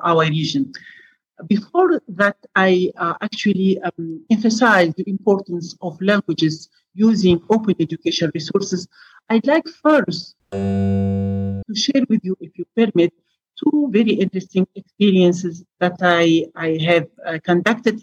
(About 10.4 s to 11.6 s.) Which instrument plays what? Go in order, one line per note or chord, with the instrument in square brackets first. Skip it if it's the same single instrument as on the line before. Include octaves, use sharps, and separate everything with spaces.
[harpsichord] G2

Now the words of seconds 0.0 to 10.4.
our region. Before that, I uh, actually um, emphasize the importance of languages using open education resources. I'd like first